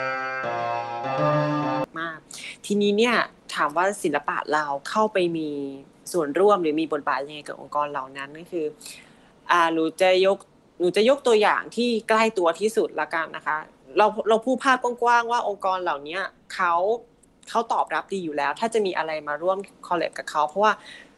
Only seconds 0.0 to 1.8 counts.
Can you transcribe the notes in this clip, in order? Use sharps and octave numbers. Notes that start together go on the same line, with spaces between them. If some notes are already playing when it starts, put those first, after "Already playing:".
Already playing: C3
A#2
C3
D3
D3
C3